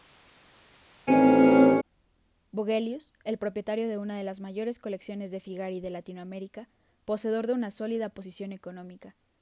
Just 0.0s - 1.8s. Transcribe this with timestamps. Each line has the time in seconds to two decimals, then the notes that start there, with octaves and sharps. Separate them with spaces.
1.08 A1 D#3 C4 C#4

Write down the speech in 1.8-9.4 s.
Vogelius, el propietario de una de las mayores colecciones de Figari de Latinoamérica, poseedor de una sólida posición económica.